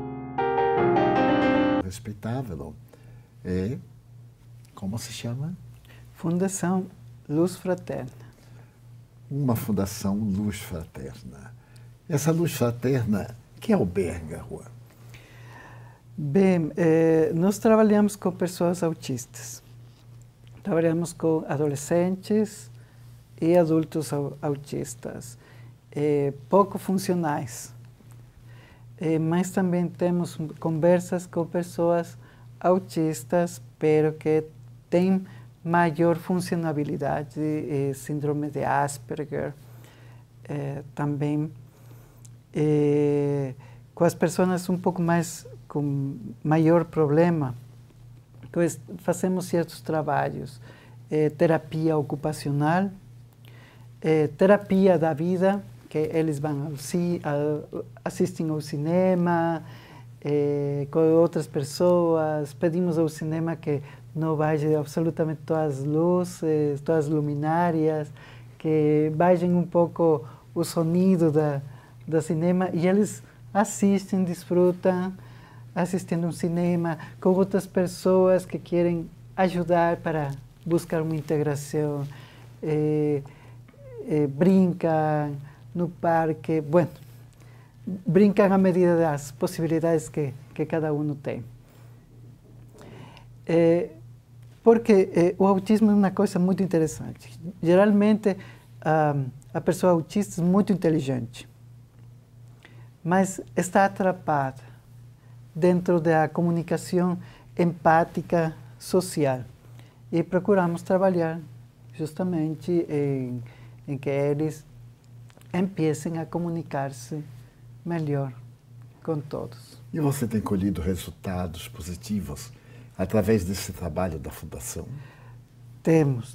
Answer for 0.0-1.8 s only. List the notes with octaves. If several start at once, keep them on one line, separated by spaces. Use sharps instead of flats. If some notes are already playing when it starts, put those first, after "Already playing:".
Already playing: D2 C3 F4 G#4
G4 A#4
G4 A#4
C2 A#2 F3 F4 G#4
D#4 G4
C4 D#4
D4
C4
D4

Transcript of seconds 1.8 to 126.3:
respeitável é Como se chama? Fundação Luz Fraterna. Uma Fundação Luz Fraterna. Essa Luz Fraterna, que alberga, Juan? Bem, eh, nós trabalhamos com pessoas autistas. Trabalhamos com adolescentes e adultos autistas, eh, pouco funcionais. Eh, mas também temos conversas com pessoas autistas, pero que têm maior funcionalidade, eh, síndrome de Asperger, eh, também eh, com as pessoas um pouco mais com maior problema, fazemos certos trabalhos, eh, terapia ocupacional, terapia da vida, que eles vão ao, assistem ao cinema eh, com outras pessoas, pedimos ao cinema que não baixe absolutamente todas as luzes, todas as luminárias, que baixem um pouco o sonido da, do cinema e eles assistem, desfrutam assistindo um cinema com outras pessoas que querem ajudar para buscar uma integração, eh, eh, brincam no parque, bueno, brincam à medida das possibilidades que, que cada um tem. Porque eh, o autismo é uma coisa muito interessante. Geralmente, a, a pessoa autista é muito inteligente, mas está atrapada dentro da comunicação empática social. E procuramos trabalhar justamente em, em que eles empiecem a comunicar-se melhor com todos. E você tem colhido resultados positivos através desse trabalho da Fundação? Temos,